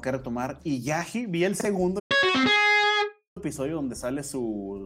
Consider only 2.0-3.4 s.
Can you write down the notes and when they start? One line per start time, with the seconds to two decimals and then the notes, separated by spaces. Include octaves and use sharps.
2.11 C#5
2.23 F#4
2.35 C4
2.46 G#4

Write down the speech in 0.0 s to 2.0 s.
que retomar. Y Yaji, vi el segundo